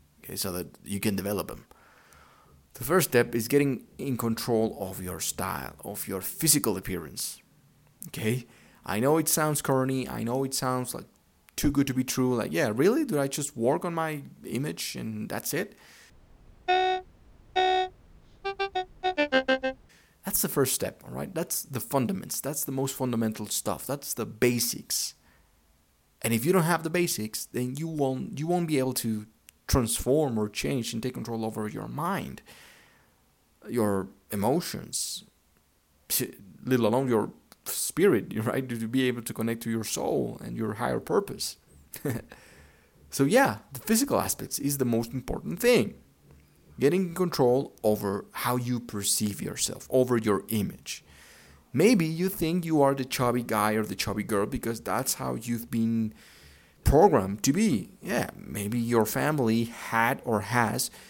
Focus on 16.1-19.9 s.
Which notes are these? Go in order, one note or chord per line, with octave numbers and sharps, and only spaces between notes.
F#4
F#4
G4
G4
F#4
F#4
D4
C4
C4
C4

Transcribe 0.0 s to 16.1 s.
okay, so that you can develop them. The first step is getting in control of your style, of your physical appearance. Okay? I know it sounds corny. I know it sounds like too good to be true. Like, yeah, really? Do I just work on my image and that's it?